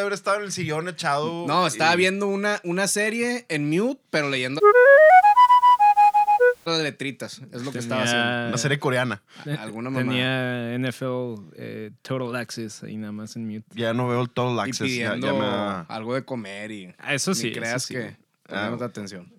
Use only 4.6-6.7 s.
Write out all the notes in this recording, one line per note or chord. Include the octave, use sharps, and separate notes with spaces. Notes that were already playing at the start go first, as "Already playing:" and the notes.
G#4
B4
C#5
D#5
F#5
G#5
B5
B5
B5
G#5
G#5
G#5
G#5
B4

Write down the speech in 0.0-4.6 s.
haber estado en el sillón echado. No, estaba y- viendo una, una serie en mute, pero leyendo